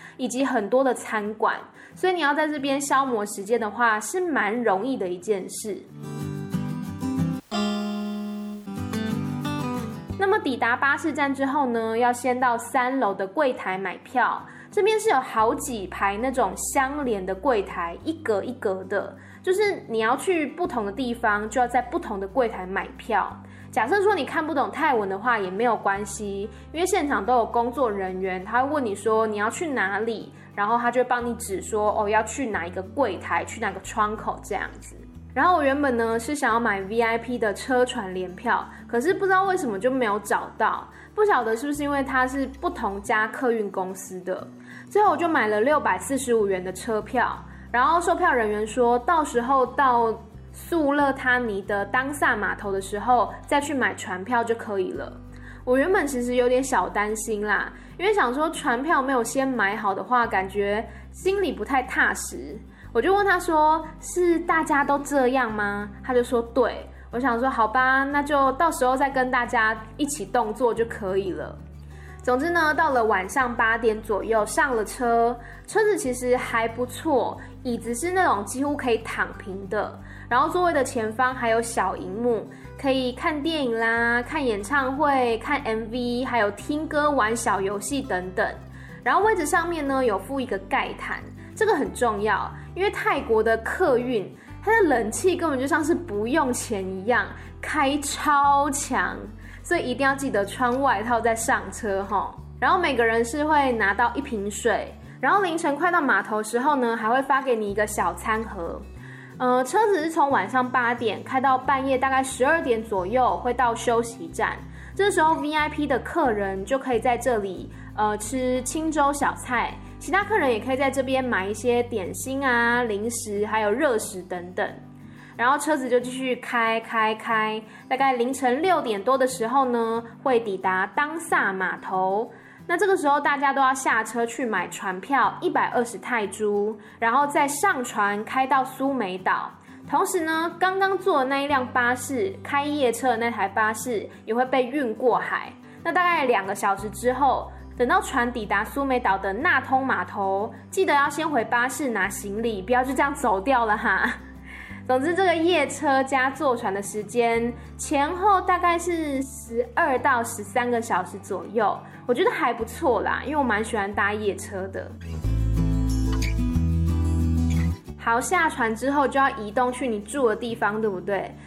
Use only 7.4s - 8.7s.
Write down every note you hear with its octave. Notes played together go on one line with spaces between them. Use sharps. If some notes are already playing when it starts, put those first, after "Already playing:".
G#3 F4 G4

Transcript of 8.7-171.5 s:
那么抵达巴士站之后呢，要先到三楼的柜台买票。这边是有好几排那种相连的柜台，一格一格的，就是你要去不同的地方，就要在不同的柜台买票。假设说你看不懂泰文的话，也没有关系，因为现场都有工作人员，他会问你说你要去哪里，然后他就帮你指说哦，要去哪一个柜台，去哪个窗口这样子。然后我原本呢是想要买 VIP 的车船联票，可是不知道为什么就没有找到，不晓得是不是因为它是不同家客运公司的。最后我就买了六百四十五元的车票，然后售票人员说到时候到素勒他尼的当萨码头的时候再去买船票就可以了。我原本其实有点小担心啦，因为想说船票没有先买好的话，感觉心里不太踏实。我就问他说：“是大家都这样吗？”他就说：“对。”我想说：“好吧，那就到时候再跟大家一起动作就可以了。”总之呢，到了晚上八点左右上了车，车子其实还不错，椅子是那种几乎可以躺平的，然后座位的前方还有小荧幕，可以看电影啦、看演唱会、看 MV，还有听歌、玩小游戏等等。然后位置上面呢有附一个盖毯，这个很重要，因为泰国的客运它的冷气根本就像是不用钱一样，开超强。所以一定要记得穿外套再上车齁。然后每个人是会拿到一瓶水，然后凌晨快到码头时候呢，还会发给你一个小餐盒。呃，车子是从晚上八点开到半夜大概十二点左右，会到休息站。这时候 VIP 的客人就可以在这里呃吃清粥小菜，其他客人也可以在这边买一些点心啊、零食，还有热食等等。然后车子就继续开开开，大概凌晨六点多的时候呢，会抵达当萨码头。那这个时候大家都要下车去买船票，一百二十泰铢，然后再上船开到苏梅岛。同时呢，刚刚坐的那一辆巴士开夜车的那台巴士也会被运过海。那大概两个小时之后，等到船抵达苏梅岛的纳通码头，记得要先回巴士拿行李，不要就这样走掉了哈。总之，这个夜车加坐船的时间前后大概是十二到十三个小时左右，我觉得还不错啦，因为我蛮喜欢搭夜车的。好，下船之后就要移动去你住的地方，对不对？